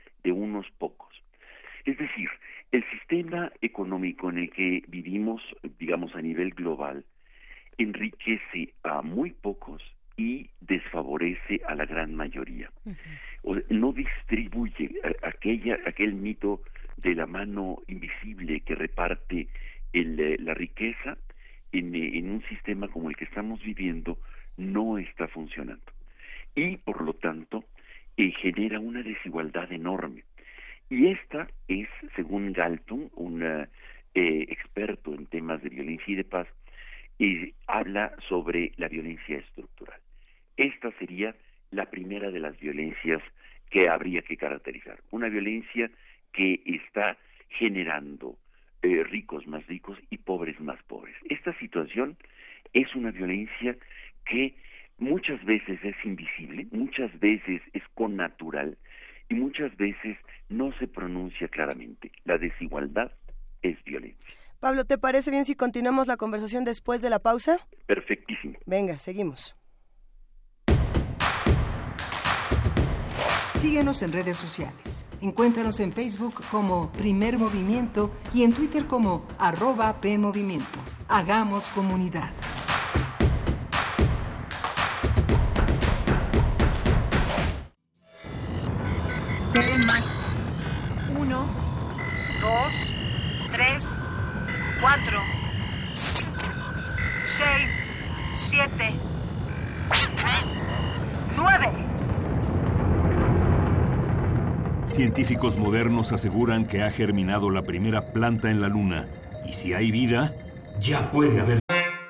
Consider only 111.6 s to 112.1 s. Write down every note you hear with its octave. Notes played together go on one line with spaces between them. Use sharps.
F3